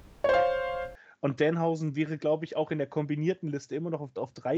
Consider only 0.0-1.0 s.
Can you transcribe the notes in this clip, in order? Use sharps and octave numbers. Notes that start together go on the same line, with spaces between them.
C5 C#5 F5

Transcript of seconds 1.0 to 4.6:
Und Danhausen wäre, glaube ich, auch in der kombinierten Liste immer noch auf, auf drei